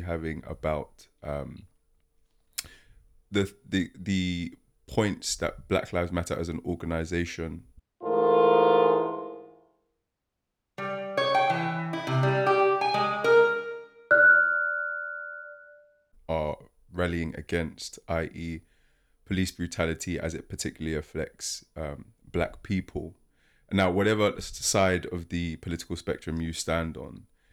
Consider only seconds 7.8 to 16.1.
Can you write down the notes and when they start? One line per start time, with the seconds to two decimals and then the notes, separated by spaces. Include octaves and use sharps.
8.04 G#2 E3 A3 F4 A#4
10.78 G3
11.17 C#5
11.35 G5
11.50 E3
11.93 E4
12.07 C3
12.23 G3
12.46 G4
12.81 G#5
12.94 G#3
13.24 A#4
14.11 D5 F6 F#6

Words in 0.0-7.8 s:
having about um, the the the points that Black Lives Matter as an organization